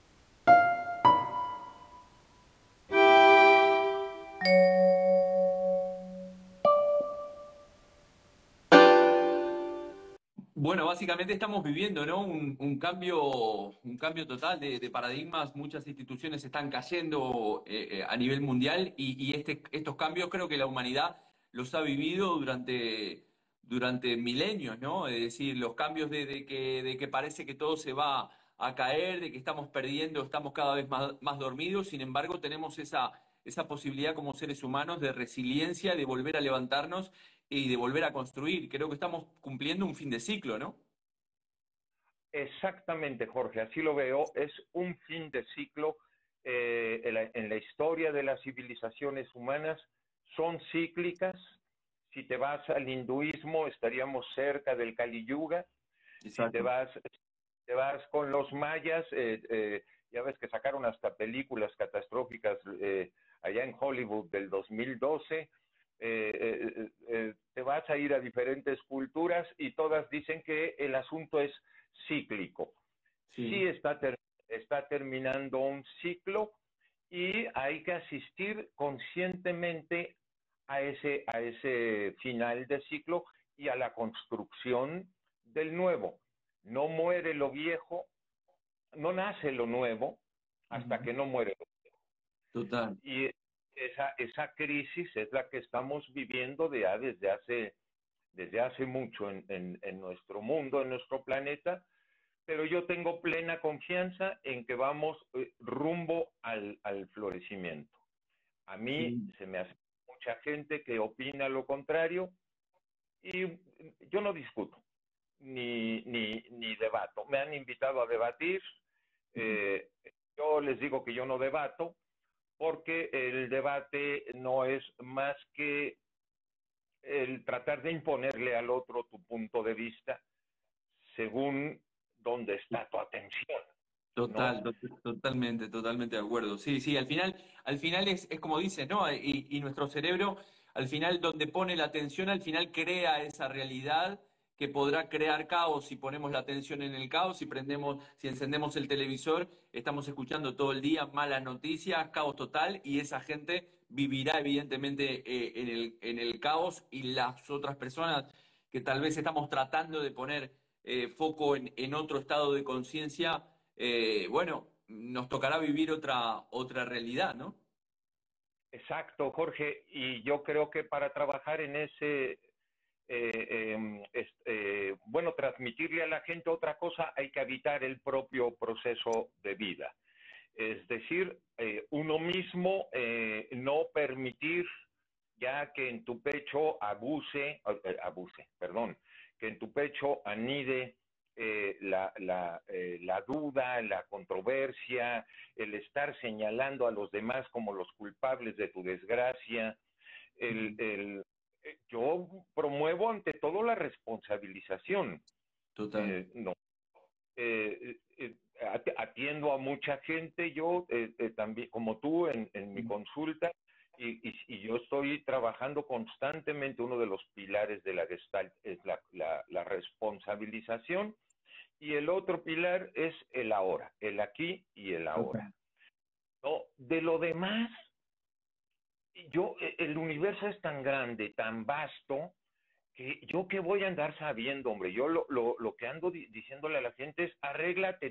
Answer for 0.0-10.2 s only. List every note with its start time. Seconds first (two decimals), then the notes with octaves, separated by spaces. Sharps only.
0.47 F5
1.05 B5
2.93 E4 G4 G5
4.41 F#3 C#5
6.65 D5
8.72 D4 F4 G4 B4